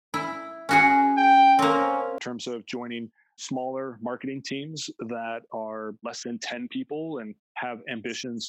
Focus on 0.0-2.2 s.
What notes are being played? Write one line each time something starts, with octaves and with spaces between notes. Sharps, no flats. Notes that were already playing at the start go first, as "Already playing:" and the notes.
E4
C#4 F#4 G#4
G5
A#3 C4 C#4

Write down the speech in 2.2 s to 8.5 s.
terms of joining smaller marketing teams that are less than 10 people and have ambitions